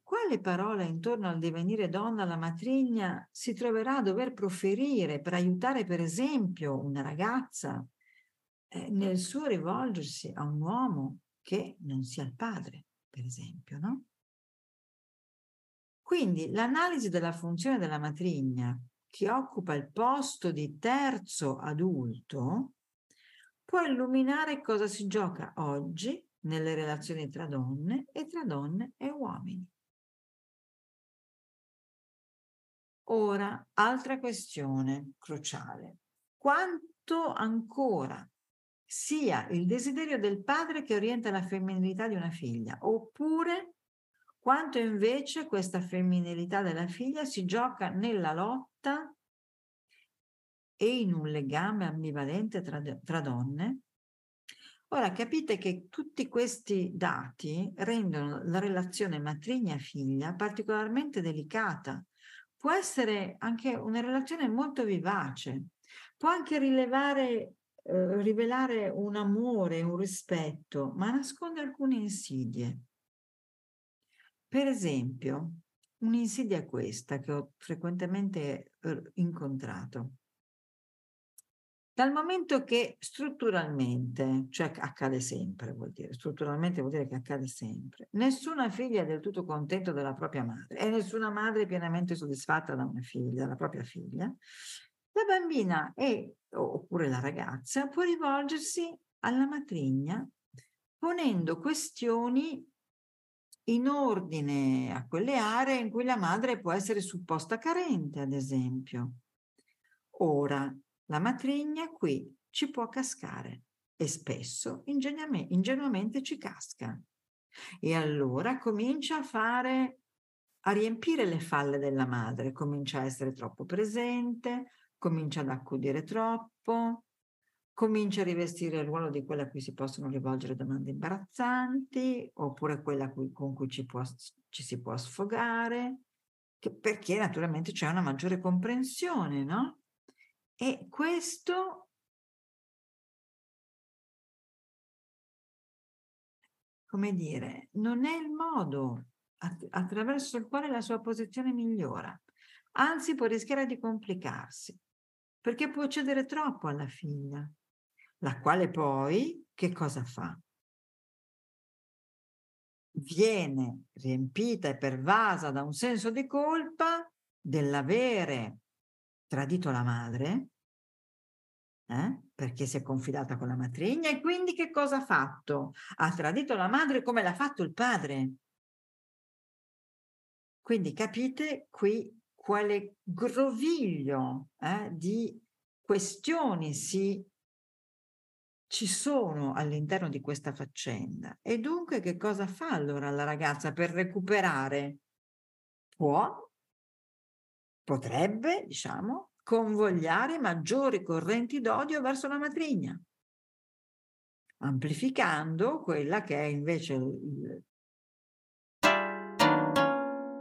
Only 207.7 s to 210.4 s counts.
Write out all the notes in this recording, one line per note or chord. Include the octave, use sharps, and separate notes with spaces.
G3 F4 G4 G#4 D5 E5
D#3 F#3 A#3 B3 D4
C#4 F4